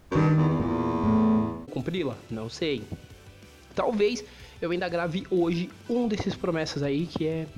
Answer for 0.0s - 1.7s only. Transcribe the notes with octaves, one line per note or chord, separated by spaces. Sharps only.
F#2
G2 D#3
E2
E2
E2 A#2
A2